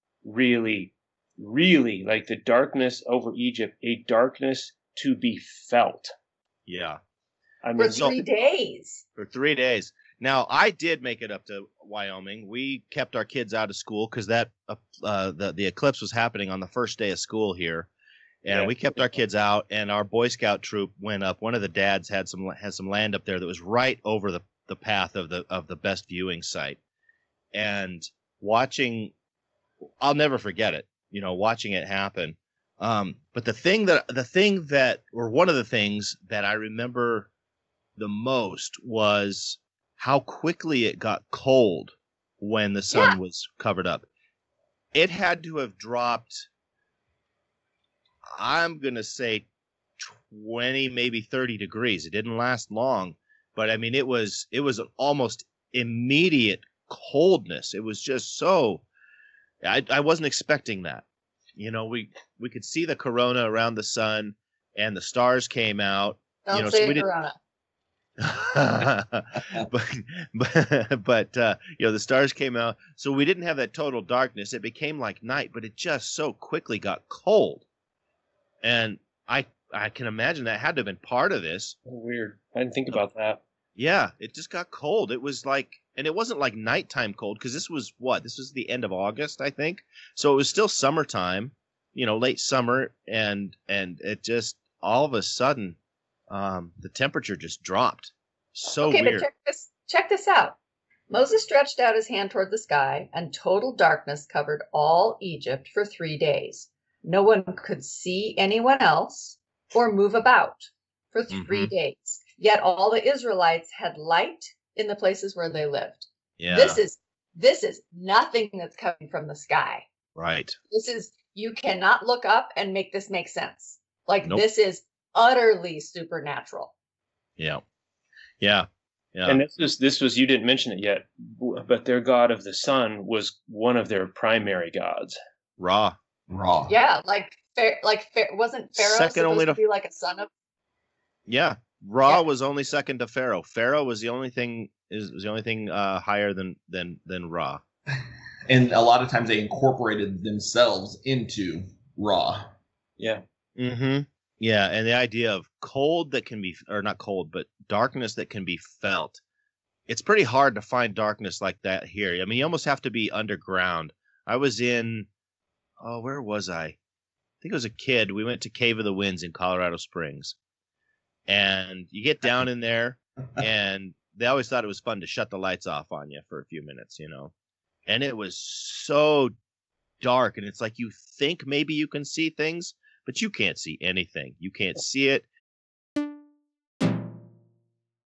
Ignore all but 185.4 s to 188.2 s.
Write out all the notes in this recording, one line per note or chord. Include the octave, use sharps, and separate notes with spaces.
D4
A#2 E3 F3 G3 G#3 C4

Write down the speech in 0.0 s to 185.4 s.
really, really like the darkness over Egypt, a darkness to be felt. Yeah. I mean, for three so, days. For three days. Now I did make it up to Wyoming. We kept our kids out of school because that uh, uh, the the eclipse was happening on the first day of school here, and yeah. we kept our kids out and our boy scout troop went up one of the dads had some has some land up there that was right over the, the path of the of the best viewing site and watching i'll never forget it you know watching it happen um, but the thing that the thing that or one of the things that i remember the most was how quickly it got cold when the sun yeah. was covered up it had to have dropped I'm going to say 20, maybe 30 degrees. It didn't last long, but I mean, it was, it was almost immediate coldness. It was just so, I, I wasn't expecting that. You know, we, we could see the corona around the sun and the stars came out. Don't you know, say so we corona. but but but uh, you know the stars came out, so we didn't have that total darkness. It became like night, but it just so quickly got cold and I I can imagine that had to have been part of this. Weird. I didn't think about that. Yeah, it just got cold. It was like, and it wasn't like nighttime cold because this was what? This was the end of August, I think. So it was still summertime, you know, late summer, and and it just all of a sudden, um, the temperature just dropped. So okay, weird. but check this. Check this out. Moses stretched out his hand toward the sky, and total darkness covered all Egypt for three days. No one could see anyone else or move about for 3 mm-hmm. days. Yet all the Israelites had light in the places where they lived. Yeah. This is this is nothing that's coming from the sky. Right. This is you cannot look up and make this make sense. Like nope. this is utterly supernatural. Yeah. Yeah. Yeah. And this was this was you didn't mention it yet, but their god of the sun was one of their primary gods. Ra. Ra. Yeah, like like wasn't Pharaoh second supposed only to, to be like a son of? Yeah, Ra yeah. was only second to Pharaoh. Pharaoh was the only thing is was the only thing uh, higher than than than Ra. and a lot of times they incorporated themselves into Ra. Yeah. Mm-hmm. Yeah, and the idea of cold that can be, or not cold, but darkness that can be felt. It's pretty hard to find darkness like that here. I mean, you almost have to be underground. I was in, oh, where was I? I think it was a kid. We went to Cave of the Winds in Colorado Springs, and you get down in there, and they always thought it was fun to shut the lights off on you for a few minutes, you know. And it was so dark, and it's like you think maybe you can see things, but you can't see anything. You can't see it,